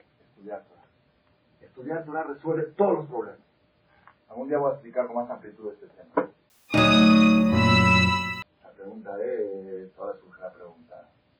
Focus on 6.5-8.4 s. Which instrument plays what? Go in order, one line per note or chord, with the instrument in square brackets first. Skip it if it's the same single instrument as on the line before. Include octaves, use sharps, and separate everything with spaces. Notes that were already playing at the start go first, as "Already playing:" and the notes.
[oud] D2 F#3 [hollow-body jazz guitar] D#4 [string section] D#6
[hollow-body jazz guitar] F#2 A#2 [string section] B5 E6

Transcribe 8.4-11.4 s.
La pregunta es, ahora surge la pregunta,